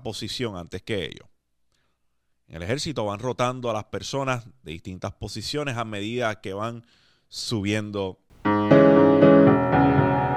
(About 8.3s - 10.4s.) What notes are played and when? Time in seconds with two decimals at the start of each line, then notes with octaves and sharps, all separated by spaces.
8.45 G#2
8.71 E3 G#3 C#4
8.96 G#2
9.21 E3 G#3 C#4
9.47 E1
9.72 E2 C#3
9.98 E1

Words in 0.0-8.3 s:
posición antes que ellos. En el ejército van rotando a las personas de distintas posiciones a medida que van subiendo